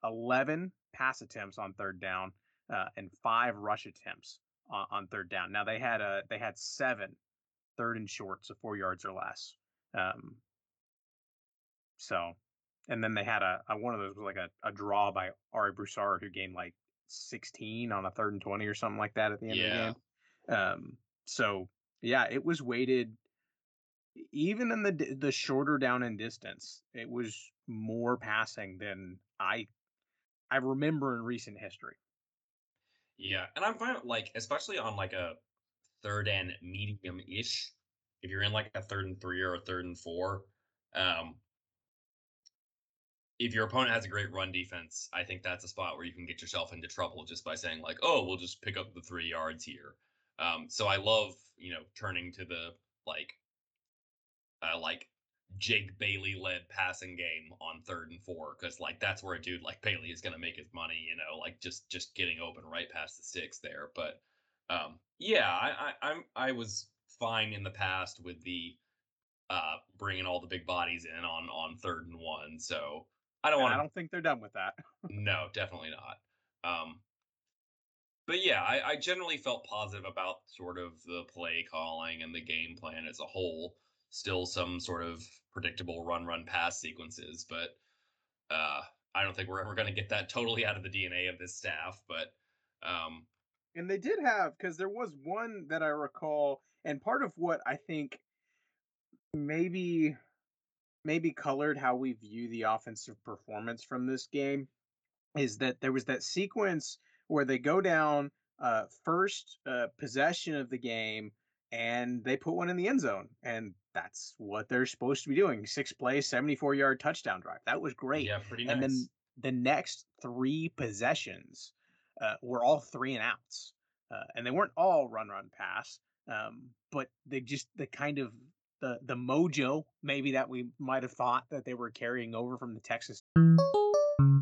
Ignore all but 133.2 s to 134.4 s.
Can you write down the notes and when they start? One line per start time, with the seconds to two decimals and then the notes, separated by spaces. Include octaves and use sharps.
133.36 E3
133.58 C#5
133.74 G#4
133.94 D5
134.19 C#3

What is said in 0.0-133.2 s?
eleven pass attempts on third down uh, and five rush attempts on, on third down. Now they had a they had seven third and shorts of four yards or less. Um, so, and then they had a, a one of those was like a, a draw by Ari Broussard who gained like 16 on a third and 20 or something like that at the end Yeah. of the game. Um, so yeah, it was weighted even in the the shorter down in distance. It was more passing than I I remember in recent history. Yeah, and I'm fine like especially on like a third and medium ish. If you're in like a third and three or a third and four, um, if your opponent has a great run defense, I think that's a spot where you can get yourself into trouble just by saying like, "Oh, we'll just pick up the three yards here." Um, so I love you know turning to the like, uh, like Jake Bailey led passing game on third and four because like that's where a dude like Bailey is gonna make his money, you know, like just just getting open right past the sticks there. But um, yeah, I, I I'm I was fine in the past with the uh bringing all the big bodies in on on third and one. So I don't want I don't think they're done with that. no, definitely not. Um, but yeah, I, I generally felt positive about sort of the play calling and the game plan as a whole. Still some sort of predictable run, run, pass sequences, but uh, I don't think we're ever going to get that totally out of the DNA of this staff. But um, And they did have because there was one that I recall, and part of what I think maybe maybe colored how we view the offensive performance from this game is that there was that sequence where they go down uh, first uh, possession of the game and they put one in the end zone, and that's what they're supposed to be doing: six plays, seventy-four yard touchdown drive. That was great. yeah, pretty nice. and then the next three possessions uh, were all three and outs, uh, and they weren't all run, run, pass. Um, but they just the kind of the the mojo maybe that we might have thought that they were carrying over from the Texas